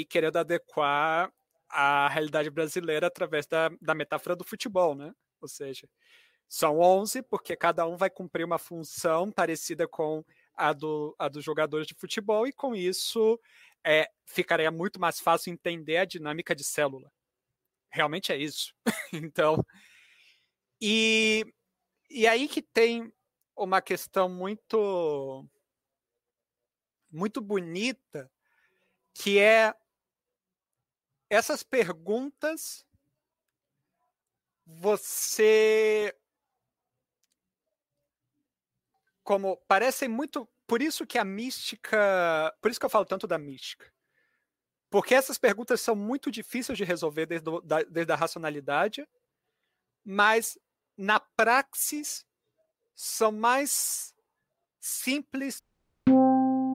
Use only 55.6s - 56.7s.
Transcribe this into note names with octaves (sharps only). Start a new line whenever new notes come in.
C4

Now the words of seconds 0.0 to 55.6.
querendo adequar a realidade brasileira através da, da metáfora do futebol, né? Ou seja, são 11 porque cada um vai cumprir uma função parecida com a, do, a dos jogadores de futebol e com isso é, ficaria muito mais fácil entender a dinâmica de célula. Realmente é isso. então, e, e aí que tem uma questão muito muito bonita que é essas perguntas você como parecem muito por isso que a mística por isso que eu falo tanto da mística porque essas perguntas são muito difíceis de resolver desde, do, da, desde a racionalidade mas na praxis são mais simples